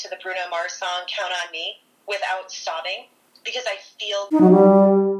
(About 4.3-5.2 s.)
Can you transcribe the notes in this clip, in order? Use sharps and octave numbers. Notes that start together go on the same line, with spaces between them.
D#4
F#3
G3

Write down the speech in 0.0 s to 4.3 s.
to the Bruno Mars song Count on Me without sobbing because I feel